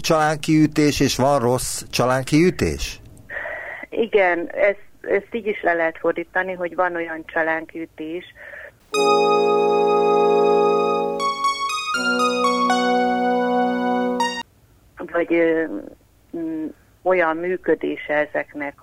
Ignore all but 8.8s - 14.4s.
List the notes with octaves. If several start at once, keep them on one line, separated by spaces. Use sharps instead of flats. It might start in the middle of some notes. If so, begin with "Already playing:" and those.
F3 A#3 C#4 G#4 D#6
C#6
C#6
D#6
B2 F#3 B3 F6
D#6
C#6
F#5
A#5